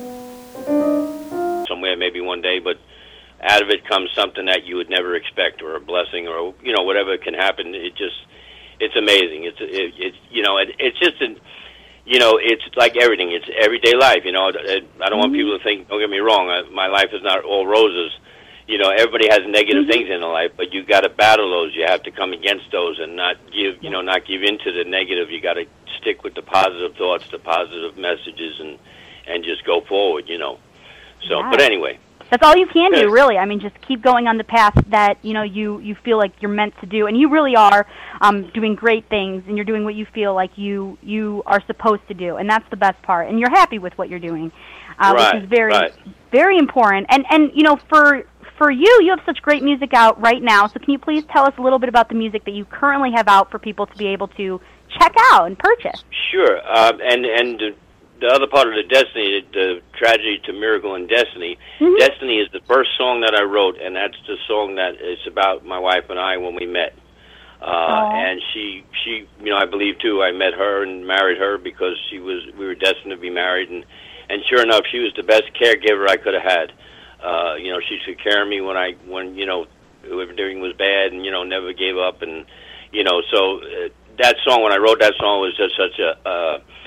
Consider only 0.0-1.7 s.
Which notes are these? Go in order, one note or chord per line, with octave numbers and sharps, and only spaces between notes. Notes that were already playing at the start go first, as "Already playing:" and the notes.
Already playing: B3
C4
D4
D#4
F4